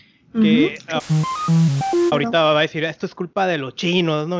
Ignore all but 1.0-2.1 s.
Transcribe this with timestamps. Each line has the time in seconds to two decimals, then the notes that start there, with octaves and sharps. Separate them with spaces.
1.09 D#3
1.23 C6
1.35 D#6
1.48 E3
1.68 C#3
1.81 G5
1.93 F4